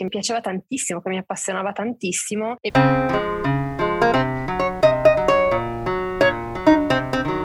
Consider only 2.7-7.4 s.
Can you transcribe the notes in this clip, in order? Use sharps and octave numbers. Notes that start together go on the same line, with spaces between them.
C#3 C4
F3 G#3
C#3
F3 G#3
A#3
C3 C4
F#3
C#5
C3 D#5
D#5
F#3
C#5
A#2
F#3
A#2 C#5
F#3
D#4
C3 C4
C4
D#3 F#3